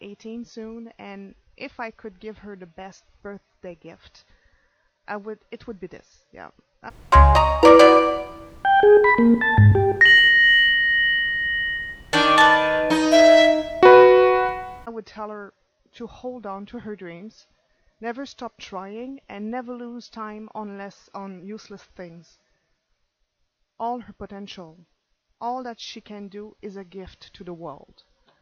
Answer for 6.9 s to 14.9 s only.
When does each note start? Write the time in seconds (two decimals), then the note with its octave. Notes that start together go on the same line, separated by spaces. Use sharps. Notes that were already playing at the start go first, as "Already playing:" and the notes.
7.12 C#2 C#3 G#3 G#5 C6
7.35 D#5 A#5 C#6
7.63 E4 A#4 B4 D5 A#5
7.79 B2 B3 D5
8.65 G5
8.83 G#4
9.04 B5
9.18 A#3
9.41 A5
9.58 G#2
9.75 G4
10.01 A#6 F#7
12.13 D#3 D4 D5 G5
12.38 B4 A5
12.90 D#4
13.12 E5
13.83 F#4 B4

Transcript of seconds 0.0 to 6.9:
18 soon, and if I could give her the best birthday gift, I would it would be this. Yeah. I